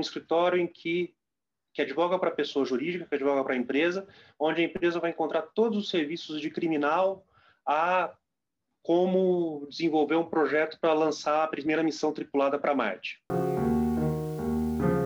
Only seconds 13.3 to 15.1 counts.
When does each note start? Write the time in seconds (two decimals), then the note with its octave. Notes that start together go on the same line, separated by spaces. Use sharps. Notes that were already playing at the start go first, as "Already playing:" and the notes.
Already playing: C#3 F3 F#4
13.57 D#2
13.97 D#3
14.39 D#2
14.80 C#3 F3